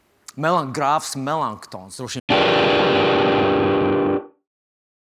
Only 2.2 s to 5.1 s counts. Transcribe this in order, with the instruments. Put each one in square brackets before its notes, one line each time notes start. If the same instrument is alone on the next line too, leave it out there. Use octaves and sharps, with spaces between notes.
[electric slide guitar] D4 F4 G4 G#4 A#4 B4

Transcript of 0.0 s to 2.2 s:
Melan, grāfs Melanktons droši